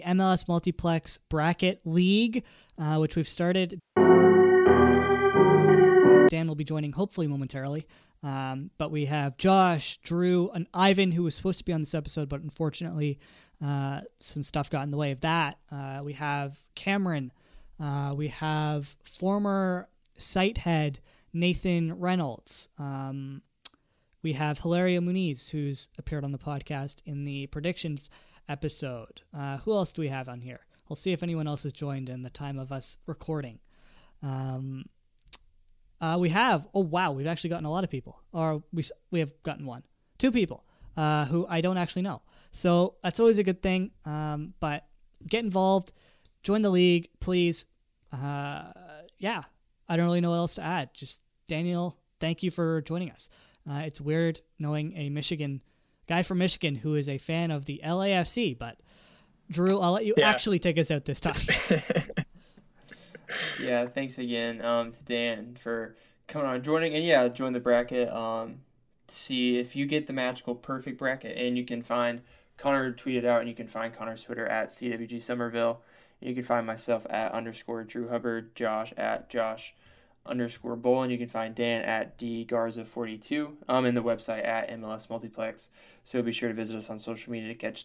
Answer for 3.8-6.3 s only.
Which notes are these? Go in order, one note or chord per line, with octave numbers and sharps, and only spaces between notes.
G#2 F3 A3 C4 F#4
E2 B2 G3 B3 G4
G#2 D#3 F#3
F#4
D3 F#3 B3 D4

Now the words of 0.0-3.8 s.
MLS Multiplex Bracket League, uh, which we've started.